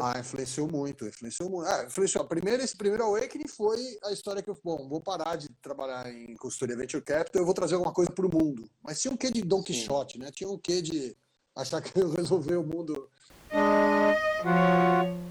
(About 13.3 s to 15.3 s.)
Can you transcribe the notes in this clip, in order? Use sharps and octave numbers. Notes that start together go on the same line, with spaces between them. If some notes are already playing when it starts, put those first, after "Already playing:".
G#3 D4 D#5
F3 F4 F#4 C#5 F#5